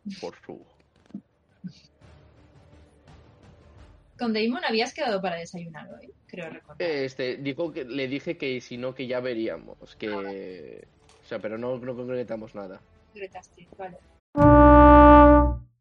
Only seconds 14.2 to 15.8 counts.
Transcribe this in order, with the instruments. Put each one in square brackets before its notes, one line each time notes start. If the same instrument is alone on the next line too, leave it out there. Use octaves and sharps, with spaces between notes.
[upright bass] B1 A2 [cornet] D4